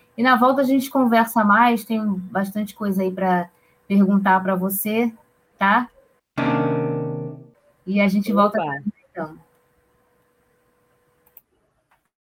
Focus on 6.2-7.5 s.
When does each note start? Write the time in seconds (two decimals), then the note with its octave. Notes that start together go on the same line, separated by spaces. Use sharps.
6.37 C3 D#3 A#3 C#4 D4